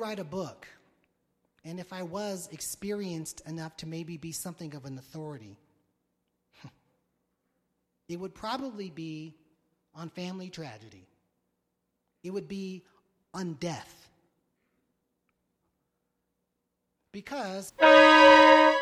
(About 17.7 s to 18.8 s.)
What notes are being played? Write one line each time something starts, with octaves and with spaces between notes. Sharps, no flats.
D#4 C#5 B5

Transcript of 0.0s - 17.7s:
write a book, and if I was experienced enough to maybe be something of an authority, it would probably be on family tragedy. It would be on death. Because,